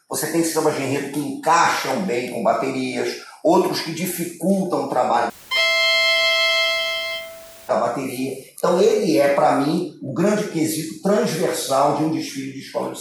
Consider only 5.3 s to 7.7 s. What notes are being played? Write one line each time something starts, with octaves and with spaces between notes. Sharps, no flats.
E5 C6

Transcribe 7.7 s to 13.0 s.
da bateria. Então ele é, para mim, o grande quesito transversal de um desfile de escola de